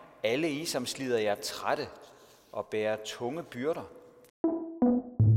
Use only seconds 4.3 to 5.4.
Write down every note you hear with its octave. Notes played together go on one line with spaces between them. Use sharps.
E4
B3
A2